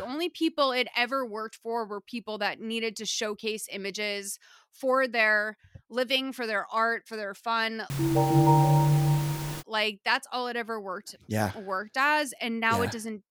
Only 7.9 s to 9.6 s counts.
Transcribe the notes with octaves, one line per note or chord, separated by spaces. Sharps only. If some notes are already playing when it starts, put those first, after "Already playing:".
Already playing: C#3
E4
A#4 D5 G5 A#5
D3 E4
A#4 D5 G5 A#5
C#5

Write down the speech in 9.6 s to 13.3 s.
Like that's all it ever worked Yeah. worked as. And now Yeah. it doesn't.